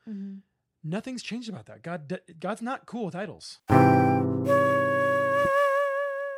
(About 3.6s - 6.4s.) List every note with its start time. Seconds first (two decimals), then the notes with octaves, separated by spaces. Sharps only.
3.70 G#2 C3 E3 G5
4.47 C#5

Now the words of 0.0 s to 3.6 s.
hmm Nothing's changed about that. God God's not cool with idols.